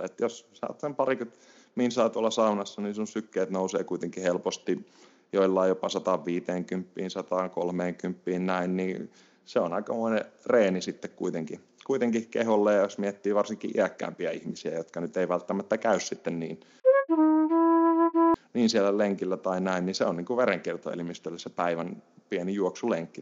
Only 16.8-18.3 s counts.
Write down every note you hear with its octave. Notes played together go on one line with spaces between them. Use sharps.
C5
C#5
E4
D#4
E4
E4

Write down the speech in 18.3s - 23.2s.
niin siellä lenkillä tai näin, niin se on niin kuin verenkiertoelimistölle se päivän pieni juoksulenkki